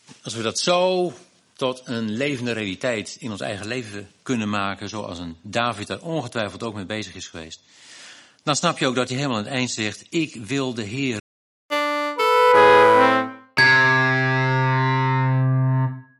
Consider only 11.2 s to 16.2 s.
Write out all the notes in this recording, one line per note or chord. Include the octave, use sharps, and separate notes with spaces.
D4
A4 B4
A2 G#4
C4
C3 G#6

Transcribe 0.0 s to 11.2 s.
als we dat zo tot een levende realiteit in ons eigen leven kunnen maken, zoals een David daar ongetwijfeld ook mee bezig is geweest, dan snap je ook dat hij helemaal aan het eind zegt, ik wil de Heer